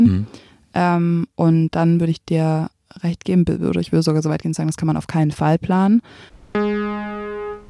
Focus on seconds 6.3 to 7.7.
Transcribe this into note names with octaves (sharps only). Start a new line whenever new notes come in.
G#3